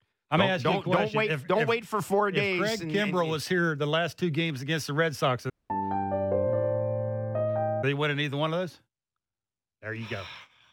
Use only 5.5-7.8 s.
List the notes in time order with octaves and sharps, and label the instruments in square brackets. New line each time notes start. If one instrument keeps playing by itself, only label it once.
[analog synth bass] G2 [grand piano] A5
[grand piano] G5
D5
C5
[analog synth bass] A#2
[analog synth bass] A2 [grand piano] D5
[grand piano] D#5
G5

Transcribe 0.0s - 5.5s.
I mean, don't, ask you a don't, don't question. wait. If- don't if- wait for four If days. Craig and- Kimbrel and- was here the last two games against the Red Sox, are